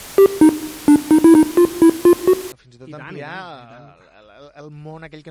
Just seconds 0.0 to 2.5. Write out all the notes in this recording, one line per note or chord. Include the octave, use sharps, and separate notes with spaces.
G4
D#4
D4
D#4
E4
D#4
F4
E4
F4
F#4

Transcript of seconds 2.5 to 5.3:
fins i tot I tant, ampliar i tant, i el, el, el món aquell que